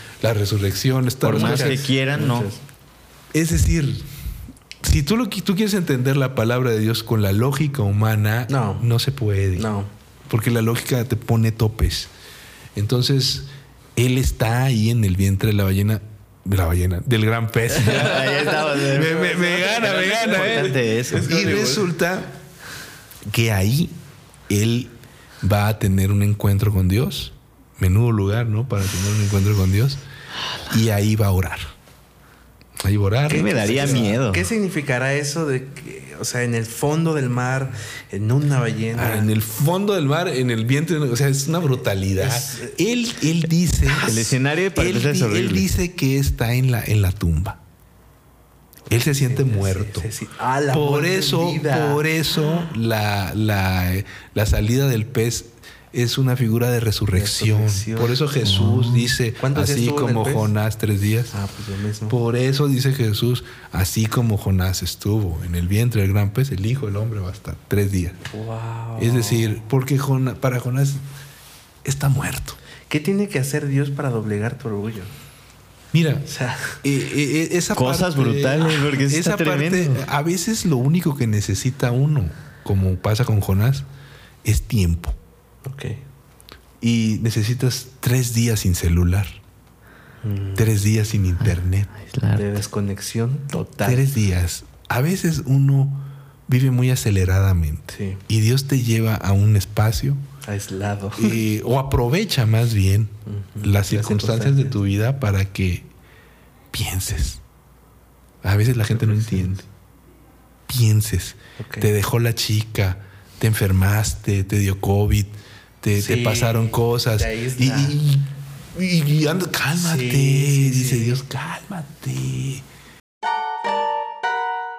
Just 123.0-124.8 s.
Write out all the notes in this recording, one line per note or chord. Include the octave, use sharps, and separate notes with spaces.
A4 F#5 A#5 D6
A#4 D5 A5
A#4 F#5 B5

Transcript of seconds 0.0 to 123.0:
la resurrección, Por más cosas. que quieran, no. Es decir, si tú, lo, tú quieres entender la palabra de Dios con la lógica humana, No. se puede. No. Porque la lógica te pone topes. Entonces, él está ahí en el vientre de la ballena, de la ballena, del gran pez. Ahí estamos. me, me- me gana, me gana. ¿eh? eso. Y resulta que ahí él va a tener un encuentro con Dios. Menudo lugar, ¿no? Para tener un encuentro con Dios. Y ahí va a orar. Ahí va a orar. ¿Qué me daría miedo? ¿Qué significará eso de que, o sea, en el fondo del mar, en una ballena? Ah, en el fondo del mar, en el vientre, o sea, es una brutalidad. Es- él, él dice. El escenario para él, es di- él horrible. dice que está en la, en la tumba. Él se siente muerto. sí, sí. Ah, la por eso, por eso la, la, la salida del pez es una figura de resurrección. Resurrección. Por eso Jesús dice, ¿Cuántos días así como? Jonás, tres días. Ah, pues lo mismo. Por eso dice Jesús, así como Jonás estuvo en el vientre del gran pez, el Hijo del Hombre va a estar tres días. Wow. Es decir, porque para Jonás está muerto. ¿Qué tiene que hacer Dios para doblegar tu orgullo? Mira, O sea, eh, eh, esa Cosas parte- brutales, porque esa está parte, tremendo. a veces lo único que necesita uno, como pasa con Jonás, es tiempo. ok. Y necesitas tres días sin celular, Mm, tres días sin internet, de desconexión total. tres días. A veces uno vive muy aceleradamente Sí, y Dios te lleva a un espacio aislado. o aprovecha más bien las circunstancias de circunstancias. tu vida para que pienses. A veces la gente no entiende. Pienses. Te dejó la chica, te enfermaste, te dio COVID, te, pasaron cosas. Y, y- y- y anda, cálmate, Sí, sí, dice. Dios, cálmate.